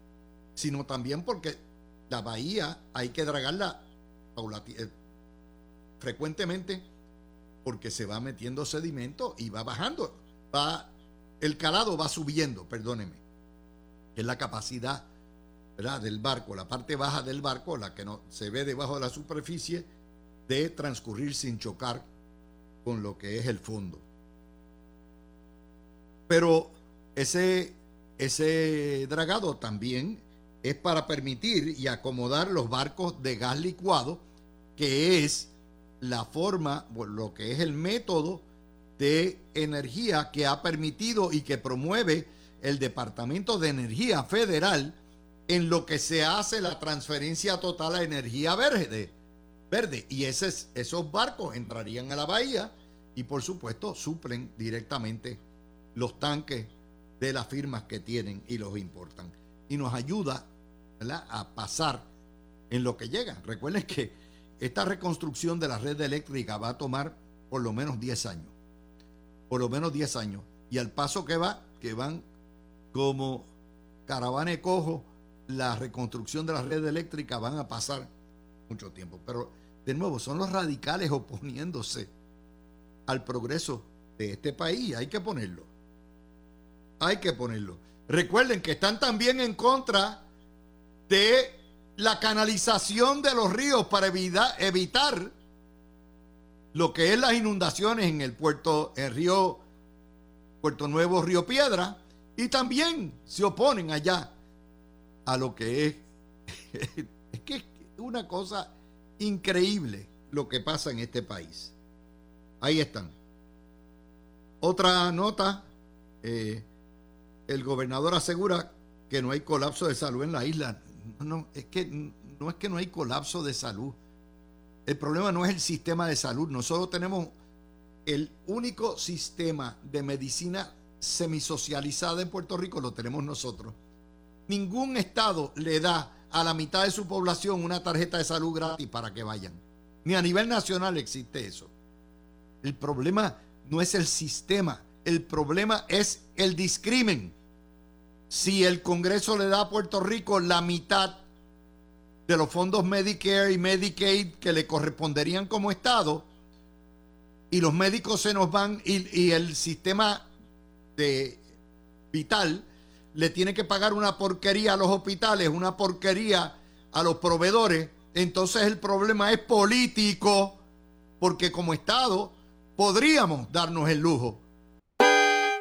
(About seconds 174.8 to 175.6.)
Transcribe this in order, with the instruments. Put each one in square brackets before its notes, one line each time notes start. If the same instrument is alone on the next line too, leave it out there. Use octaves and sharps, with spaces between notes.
[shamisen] D4 B4 [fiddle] G#4 [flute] G5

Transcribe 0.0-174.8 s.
sino también porque la bahía hay que dragarla eh, frecuentemente porque se va metiendo sedimento y va bajando, va el calado va subiendo, perdóneme, es la capacidad del barco, la parte baja del barco, la que no se ve debajo de la superficie, de transcurrir sin chocar con lo que es el fondo. Pero ese, ese dragado también es para permitir y acomodar los barcos de gas licuado, que es la forma, lo que es el método de energía que ha permitido y que promueve el Departamento de Energía Federal en lo que se hace la transferencia total a energía verde. verde. Y esos barcos entrarían a la bahía y por supuesto suplen directamente los tanques de las firmas que tienen y los importan. Y nos ayuda a pasar en lo que llega. Recuerden que esta reconstrucción de la red eléctrica va a tomar por lo menos 10 años. Por lo menos 10 años. Y al paso que va, que van como caravana cojo la reconstrucción de la red eléctrica van a pasar mucho tiempo. Pero de nuevo, son los radicales oponiéndose al progreso de este país. Hay que ponerlo. Hay que ponerlo. Recuerden que están también en contra de la canalización de los ríos para evitar, lo que es las inundaciones en el puerto, el río Puerto Nuevo, Río Piedra, y también se oponen allá a lo que es. es que es una cosa increíble lo que pasa en este país. Ahí están. Otra nota, eh, el gobernador asegura que no hay colapso de salud en la isla. No, es que no es que no hay colapso de salud. El problema no es el sistema de salud. Nosotros tenemos el único sistema de medicina semisocializada en Puerto Rico, lo tenemos nosotros. Ningún estado le da a la mitad de su población una tarjeta de salud gratis para que vayan. Ni a nivel nacional existe eso. El problema no es el sistema, el problema es el discrimen. Si el Congreso le da a Puerto Rico la mitad de los fondos Medicare y Medicaid que le corresponderían como Estado, y los médicos se nos van y, y el sistema de vital le tiene que pagar una porquería a los hospitales, una porquería a los proveedores, entonces el problema es político, porque como Estado podríamos darnos el lujo.